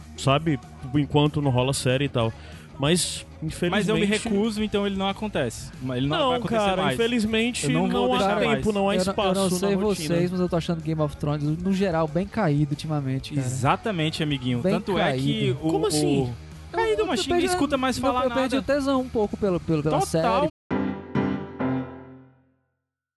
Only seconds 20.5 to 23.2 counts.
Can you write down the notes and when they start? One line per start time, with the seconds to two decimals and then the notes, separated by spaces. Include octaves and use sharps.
20.71 G1 F2 D3 G3
21.15 G1 F2 D3 G3
21.59 F1 F2 C3